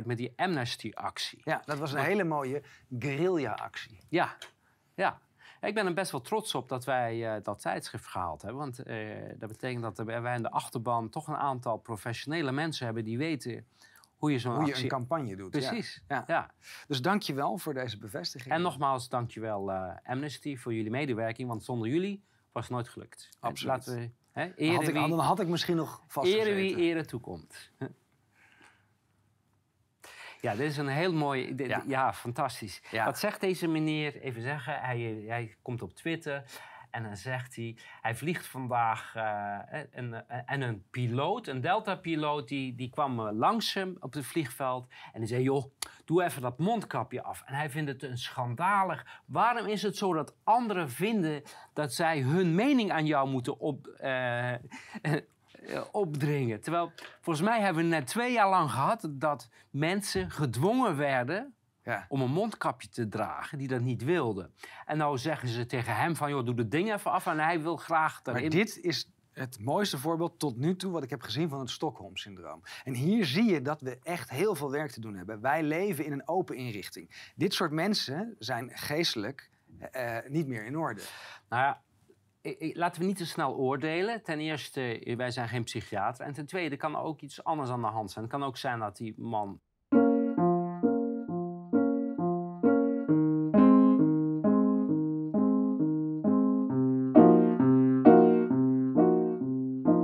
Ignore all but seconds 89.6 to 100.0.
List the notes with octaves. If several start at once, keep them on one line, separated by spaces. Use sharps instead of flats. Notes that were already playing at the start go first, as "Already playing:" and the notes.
A#3 C#4
F3
A#3 C#4
F3
A#3 C#4
F3
A#3 C#4
D#3
G#3 C4
D#3
G#3 C4
D#3
G#3 C4
D#3
G#3 C4
C3
F3 A#3 D#4 F#4
C3
F3 A#3 D#4 F#4
C3
F3 A#3 D#4 F#4
C3
F3 A#3 D#4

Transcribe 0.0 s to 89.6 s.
met die Amnesty-actie. ja dat was een hele mooie guerrilla-actie. Ja, ja. Ik ben er best wel trots op dat wij eh, dat tijdschrift gehaald hebben. Want eh, dat betekent dat wij in de achterban toch een aantal professionele mensen hebben die weten hoe je zo'n Hoe je actie... een campagne doet. Precies, Ja. ja. Dus dank je wel voor deze bevestiging. En nogmaals, dankjewel eh Amnesty voor jullie medewerking. Want zonder jullie was het nooit gelukt. Absoluut. Laten we, ere had ik, wie, dan had ik misschien nog vastgezeten. ere wie ere toekomt. Ja, dit is een heel mooi... dit- Ja. ja. fantastisch. Ja. Wat zegt deze meneer? Even zeggen, hij, hij komt op Twitter... En dan zegt hij, hij vliegt vandaag eh, en, en een piloot, een Delta-piloot, die, die kwam eh, langs hem op het vliegveld. En die zei, joh, doe even dat mondkapje af. En hij vindt het een schandalig. Waarom is het zo dat anderen vinden dat zij hun mening aan jou moeten op, eh, opdringen? Terwijl, volgens mij hebben we net twee jaar lang gehad dat mensen gedwongen werden Ja. om een mondkapje te dragen die dat niet wilden. En nou zeggen ze tegen hem van, joh, doe het ding even af. En hij wil graag Maar daarin. dit is het mooiste voorbeeld tot nu toe wat ik heb gezien van het Stockholm-syndroom. En hier zie je dat we echt heel veel werk te doen hebben. Wij leven in een open inrichting. Dit soort mensen zijn geestelijk eh, niet meer in orde. Nou ja, laten we niet te snel oordelen. Ten eerste, wij zijn geen psychiater. En ten tweede kan er ook iets anders aan de hand zijn. Het kan ook zijn dat die man